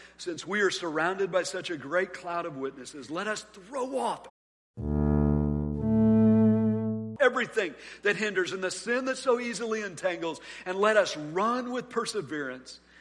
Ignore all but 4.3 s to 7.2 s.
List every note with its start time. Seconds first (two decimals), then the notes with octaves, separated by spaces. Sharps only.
4.80 D2
5.77 A2 A3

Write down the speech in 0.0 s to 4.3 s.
since we are surrounded by such a great cloud of witnesses, let us throw off